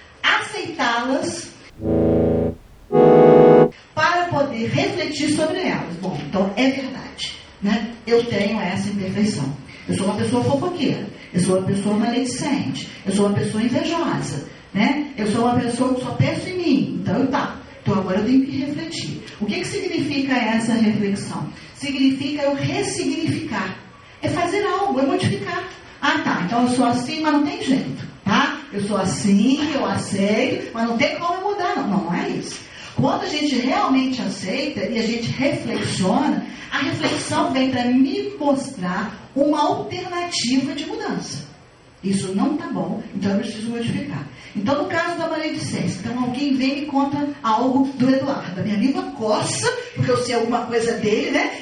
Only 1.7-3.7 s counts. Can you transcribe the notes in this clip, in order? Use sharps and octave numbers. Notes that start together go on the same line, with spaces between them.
E2 A2
D#3 E3 A3 B3 F#4 G#4